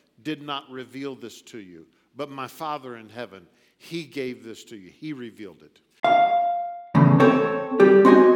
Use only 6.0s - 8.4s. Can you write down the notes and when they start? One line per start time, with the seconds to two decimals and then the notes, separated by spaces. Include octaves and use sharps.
6.04 F5
6.95 E2 A2 C#3
7.20 C4 A4 C#5
7.80 G3 G4
8.05 C4 F#4 D#5 G#5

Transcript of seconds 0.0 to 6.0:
did not reveal this to you, but my Father in heaven, He gave this to you. He revealed it.